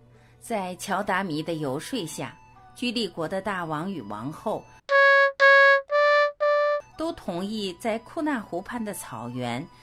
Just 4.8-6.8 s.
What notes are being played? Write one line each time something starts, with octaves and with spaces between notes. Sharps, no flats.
C#5
C#5
D5
D5